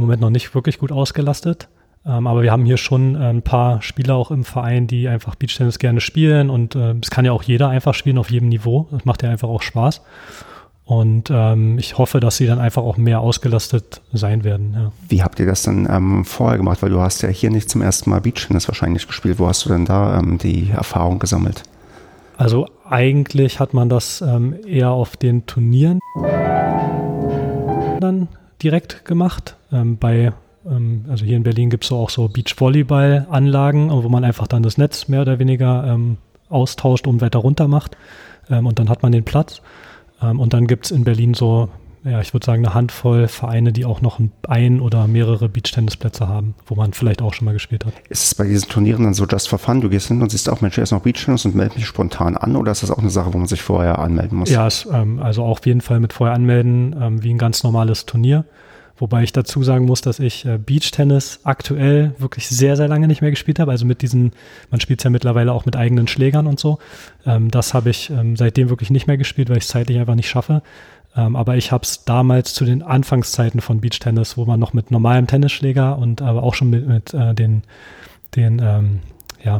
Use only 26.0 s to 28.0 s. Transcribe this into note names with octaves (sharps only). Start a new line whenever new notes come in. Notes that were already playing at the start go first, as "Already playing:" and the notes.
Already playing: B5
E2 C#3 F#3
D5
E5
F#5
G5
D2 C#3 E3 A5
E1 D2 C#3
E2 C#3 E3 G5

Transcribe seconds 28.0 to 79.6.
dann direkt gemacht. Ähm, bei, ähm, also hier in Berlin gibt es so auch so Beachvolleyball-Anlagen, wo man einfach dann das Netz mehr oder weniger austauscht und weiter runter macht. und dann hat man den Platz. und dann gibt es in Berlin so ja, ich würde sagen, eine Handvoll Vereine, die auch noch ein oder mehrere Beachtennisplätze haben, wo man vielleicht auch schon mal gespielt hat. Ist es bei diesen Turnieren dann so just for fun? Du gehst hin und siehst auch, Mensch, hier ist noch Beachtennis und melde mich spontan an oder ist das auch eine Sache, wo man sich vorher anmelden muss? Ja, es, ähm, also auch auf jeden Fall mit vorher anmelden, ähm, wie ein ganz normales Turnier. Wobei ich dazu sagen muss, dass ich äh, Beach-Tennis aktuell wirklich sehr, sehr lange nicht mehr gespielt habe. Also mit diesen, man spielt es ja mittlerweile auch mit eigenen Schlägern und so. Ähm, das habe ich ähm, seitdem wirklich nicht mehr gespielt, weil ich es zeitlich einfach nicht schaffe. Ähm, aber ich habe es damals zu den Anfangszeiten von Beach-Tennis, wo man noch mit normalem Tennisschläger und aber auch schon mit, mit äh, den, den ähm, ja,